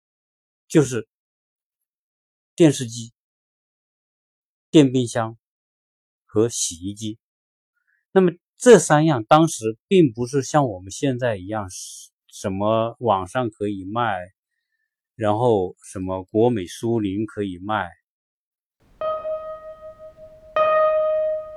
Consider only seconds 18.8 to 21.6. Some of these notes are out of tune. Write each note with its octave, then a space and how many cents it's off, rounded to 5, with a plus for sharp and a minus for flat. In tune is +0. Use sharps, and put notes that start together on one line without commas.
D#5 +15
D#5 +0